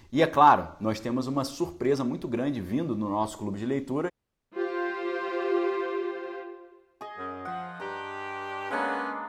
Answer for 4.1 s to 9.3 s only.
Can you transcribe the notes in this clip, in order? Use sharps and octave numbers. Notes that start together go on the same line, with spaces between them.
F4 G4 C5
G#4 D#5
F#2
F3 F#5
G2 G4 A#5
G#3 A#3 B3 C#4 D4